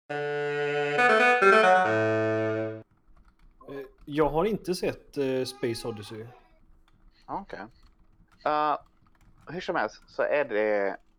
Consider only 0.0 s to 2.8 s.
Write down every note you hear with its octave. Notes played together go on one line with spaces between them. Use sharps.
D3
B3
A3
B3
G3
A3
F#3
F#3
A2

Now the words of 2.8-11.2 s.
Eh, Jag har inte sett eh, Space Odyssey. Okej. Eh, hur som helst så är det